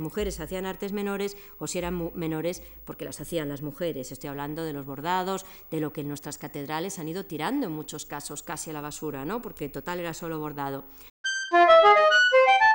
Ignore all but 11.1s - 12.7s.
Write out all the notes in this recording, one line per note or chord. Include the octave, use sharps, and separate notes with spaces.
G6
F4
E5
G#4
D#5
F#6
C5
G5
A5